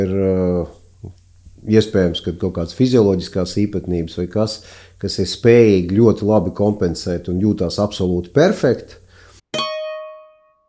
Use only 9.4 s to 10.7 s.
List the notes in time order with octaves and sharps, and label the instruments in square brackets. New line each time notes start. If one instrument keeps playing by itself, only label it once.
[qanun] D#5 C#6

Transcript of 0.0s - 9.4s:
ir uh, iespējams ka kaut kādas fizioloģiskās īpatnības vai kas, kas ir spējīgi ļoti labi kompensēt un jūtās absolūti perfekti